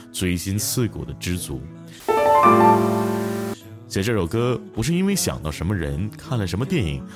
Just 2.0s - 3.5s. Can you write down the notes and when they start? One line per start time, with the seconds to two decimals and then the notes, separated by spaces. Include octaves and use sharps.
2.08 A4
2.17 D5
2.26 A5
2.35 C6
2.43 A2 G3 F4 D6
2.60 A5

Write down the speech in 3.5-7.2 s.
写这首歌不是因为想到什么人、看了什么电影，